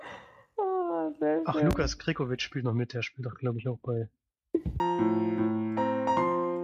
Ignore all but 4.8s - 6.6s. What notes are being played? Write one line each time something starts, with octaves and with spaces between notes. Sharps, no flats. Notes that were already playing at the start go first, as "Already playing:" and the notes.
Already playing: F3 A#5
A2
A2
C4 A#5
A#5
F3 C6